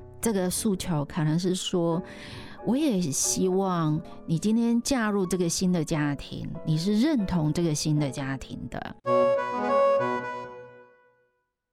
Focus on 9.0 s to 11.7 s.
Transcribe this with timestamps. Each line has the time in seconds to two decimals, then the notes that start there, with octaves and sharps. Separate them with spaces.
9.06 B2 C#5
9.37 B4
9.53 G#3 B3
9.63 B4
9.68 C#5
9.99 B2 B4
10.23 B4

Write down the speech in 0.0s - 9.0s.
这个诉求，可能是说。我也希望你今天嫁入这个新的家庭，你是认同这个新的家庭的。